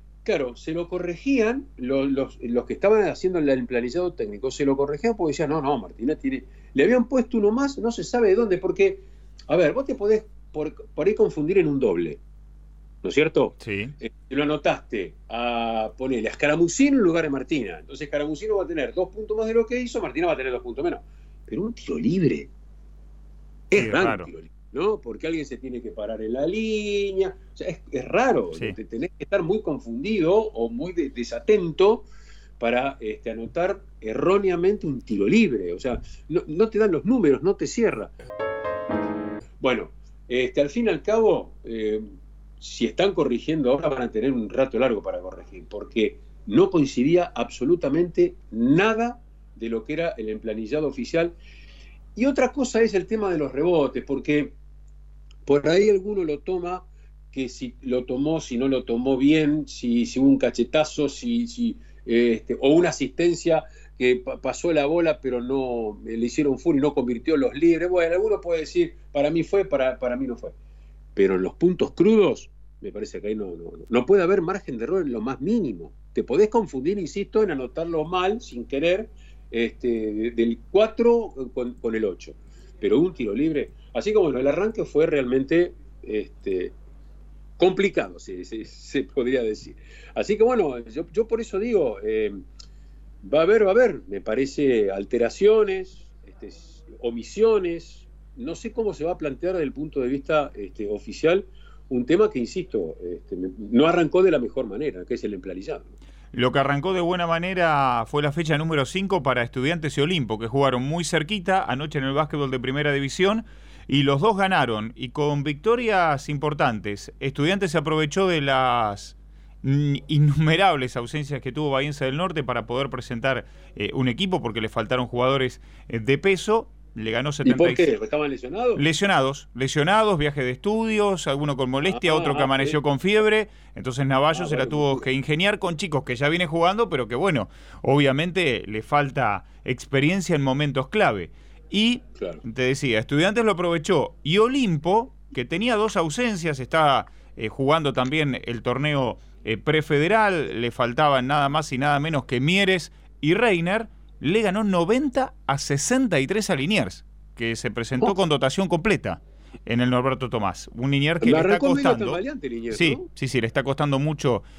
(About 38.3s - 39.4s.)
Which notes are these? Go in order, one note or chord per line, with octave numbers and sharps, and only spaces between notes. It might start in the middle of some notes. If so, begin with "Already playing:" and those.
Already playing: C5 D#5
A4 C#5
C5 D#5
G#2 E3 A3 D#4 G#4